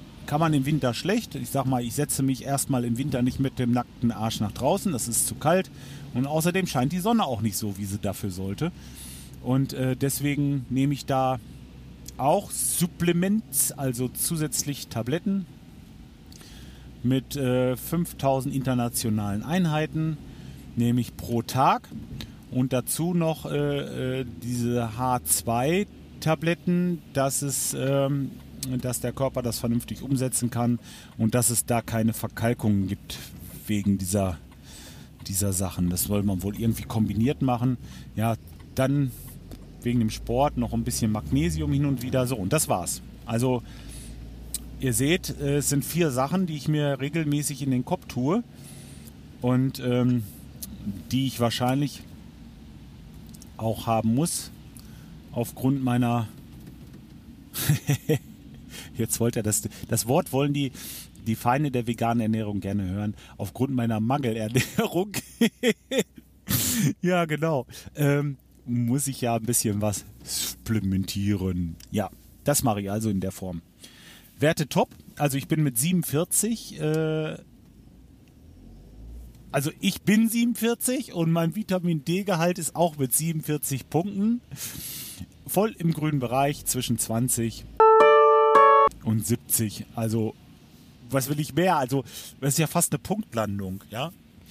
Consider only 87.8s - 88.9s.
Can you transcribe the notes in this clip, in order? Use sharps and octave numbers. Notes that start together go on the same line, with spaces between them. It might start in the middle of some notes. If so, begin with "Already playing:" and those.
Already playing: A4
D5
C#5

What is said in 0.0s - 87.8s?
Kann man im Winter schlecht. Ich sag mal, ich setze mich erstmal im Winter nicht mit dem nackten Arsch nach draußen, das ist zu kalt. Und außerdem scheint die Sonne auch nicht so, wie sie dafür sollte. Und äh, deswegen nehme ich da auch Supplements, also zusätzlich Tabletten mit äh, 5000 internationalen Einheiten, nehme ich pro Tag. Und dazu noch äh, äh diese H2-Tabletten, dass, es, ähm, dass der Körper das vernünftig umsetzen kann und dass es da keine Verkalkungen gibt wegen dieser, dieser Sachen. Das soll man wohl irgendwie kombiniert machen. Ja, dann wegen dem Sport noch ein bisschen Magnesium hin und wieder. So, und das war's. Also, ihr seht, es sind vier Sachen, die ich mir regelmäßig in den Kopf tue und ähm, die ich wahrscheinlich auch haben muss, aufgrund meiner. Jetzt wollte er das. Das Wort wollen die, die Feinde der veganen Ernährung gerne hören. Aufgrund meiner Mangelernährung. ja, genau. Ähm, muss ich ja ein bisschen was supplementieren. Ja, das mache ich also in der Form. Werte top. Also ich bin mit 47. Äh, also ich bin 47 und mein Vitamin D-Gehalt ist auch mit 47 Punkten. Voll im grünen Bereich zwischen 20